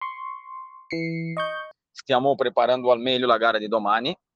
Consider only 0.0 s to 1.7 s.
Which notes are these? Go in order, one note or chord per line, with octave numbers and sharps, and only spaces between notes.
C6 C#6
E3 C7 C#7
D#5 C#6 G6